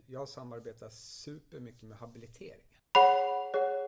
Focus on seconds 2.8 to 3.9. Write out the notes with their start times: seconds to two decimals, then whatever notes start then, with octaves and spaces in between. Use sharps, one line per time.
2.95 G#4 C#5 F#5 B5
3.54 G#4 C#5 F#5